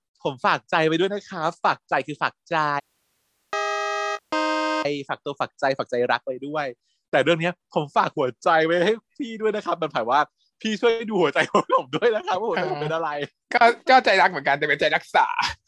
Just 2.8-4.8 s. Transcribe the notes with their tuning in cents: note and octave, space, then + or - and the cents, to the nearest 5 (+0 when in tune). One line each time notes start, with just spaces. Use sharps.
G#4 -35 D#5 +35
D#4 +0 C5 +0